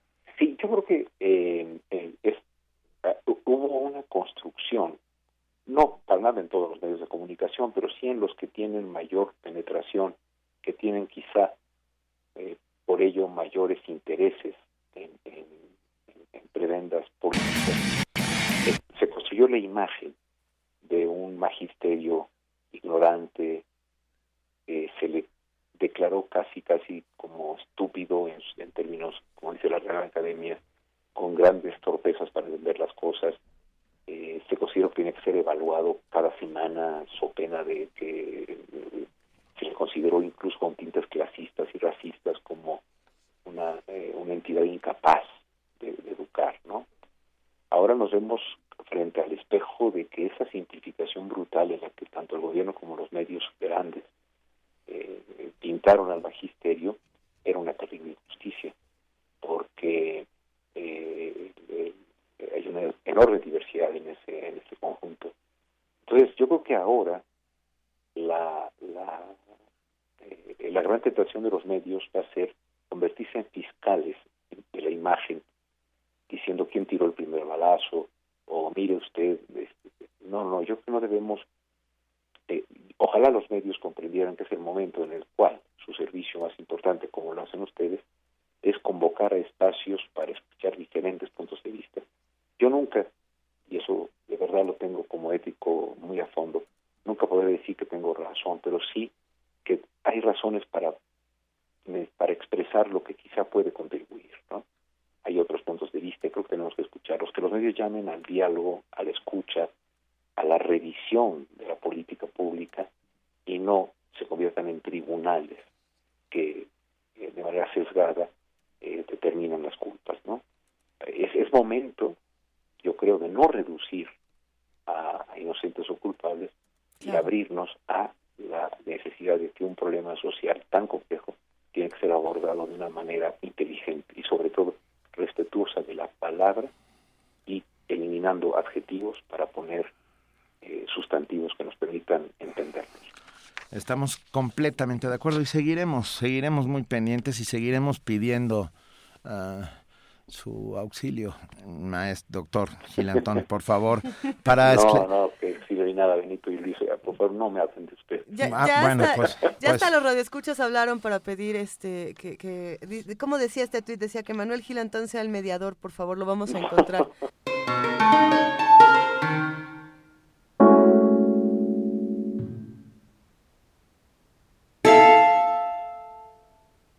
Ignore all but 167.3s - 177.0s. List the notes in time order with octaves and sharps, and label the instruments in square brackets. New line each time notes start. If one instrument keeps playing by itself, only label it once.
[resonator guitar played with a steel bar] C5
B2
A#4
A3
D#4
C#5
A5
A#4
C5
D#3
[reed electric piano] G#3 A3 C#4 E4 F#4
[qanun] A4 E5 F5